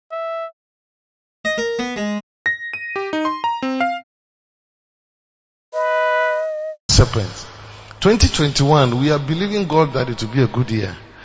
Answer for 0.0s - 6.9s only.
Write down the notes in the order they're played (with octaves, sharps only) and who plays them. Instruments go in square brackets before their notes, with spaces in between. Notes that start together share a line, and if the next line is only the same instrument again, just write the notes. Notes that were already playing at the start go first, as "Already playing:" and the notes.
[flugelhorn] E5
[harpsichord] D#5
A#4
B3
G#3
[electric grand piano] A#6
D#7
G4
D#4
C6
A#5
C4
F5
[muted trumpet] B4 [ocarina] D#5